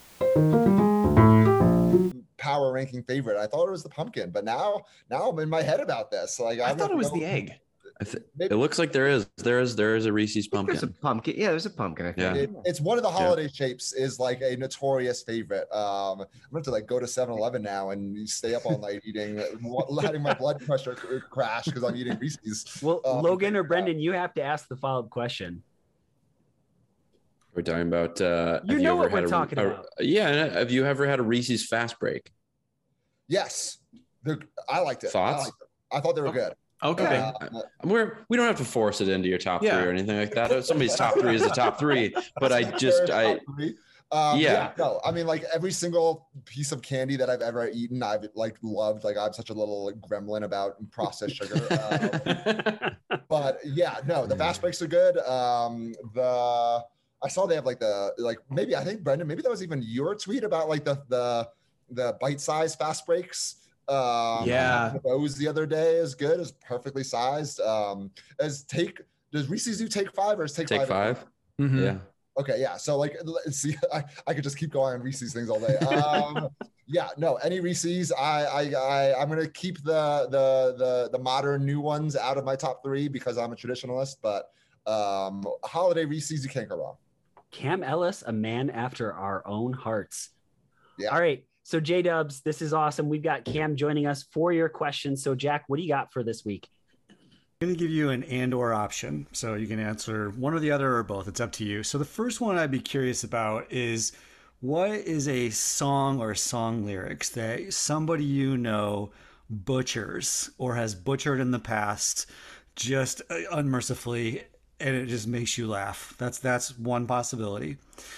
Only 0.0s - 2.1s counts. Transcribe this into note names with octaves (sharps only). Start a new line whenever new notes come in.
C5
D#3
A#3
G3
G#3
D2
A2
G4
A#1
F#3